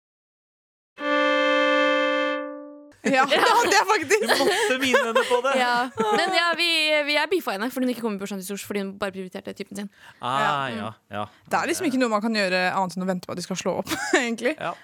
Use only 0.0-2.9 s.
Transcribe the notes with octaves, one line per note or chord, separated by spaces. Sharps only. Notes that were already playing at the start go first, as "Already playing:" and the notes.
D4 C5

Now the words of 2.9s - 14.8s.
Ja, det hadde jeg faktisk. Måtte minne henne på det. Ja. Men ja, vi, vi er beefa henne fordi hun ikke kom på bursdagen Sosh fordi hun bare prioriterte typen sin. Ah, ja, ja. Det er liksom ikke noe man kan gjøre annet enn å vente på at de skal slå opp. egentlig Ja.